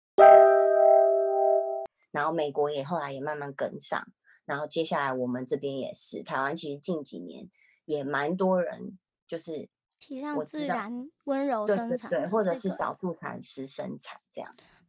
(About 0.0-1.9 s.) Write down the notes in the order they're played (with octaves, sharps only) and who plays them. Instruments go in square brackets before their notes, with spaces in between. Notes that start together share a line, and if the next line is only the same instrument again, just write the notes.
[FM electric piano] G4 D#5 E5 G5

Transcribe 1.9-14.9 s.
然后美国也后来也慢慢跟上，然后接下来我们这边也是，台湾其实近几年也蛮多人就是提倡自然温柔对对对，生产的或者是找助产师生产这样子。